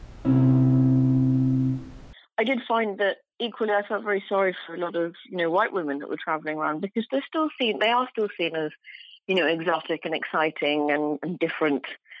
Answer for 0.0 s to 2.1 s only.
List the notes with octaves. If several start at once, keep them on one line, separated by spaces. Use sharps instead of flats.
C3 C4 C#4 E4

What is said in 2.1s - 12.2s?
I did find that equally, I felt very sorry for a lot of you know white women that were traveling around because they're still seen, they are still seen as you know exotic and exciting and, and different,